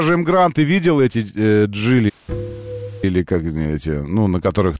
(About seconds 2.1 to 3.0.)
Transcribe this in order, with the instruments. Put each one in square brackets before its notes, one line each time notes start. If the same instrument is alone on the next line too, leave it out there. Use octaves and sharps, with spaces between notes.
[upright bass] G#2 F4 [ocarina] B4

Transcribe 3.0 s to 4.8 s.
или как эти, ну, на которых